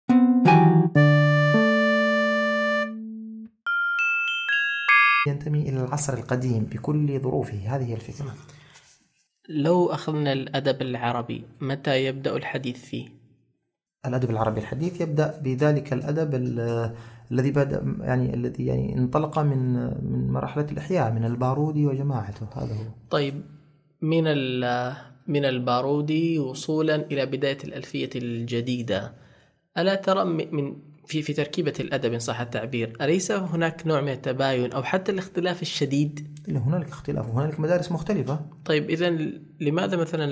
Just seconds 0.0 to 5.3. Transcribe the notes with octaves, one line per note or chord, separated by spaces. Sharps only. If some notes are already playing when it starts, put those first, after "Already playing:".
B3 C4
D#3 E3 F#3 F#4 G4 G#5
D3 D5
A3
F6
E7
G7
G#6 F7
D6 G#6 C7 C#7 D#7